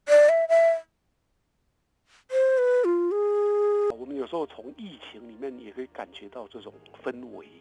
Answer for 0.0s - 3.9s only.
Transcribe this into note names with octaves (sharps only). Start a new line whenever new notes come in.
D5
E5
E5
C5
B4
F4
G#4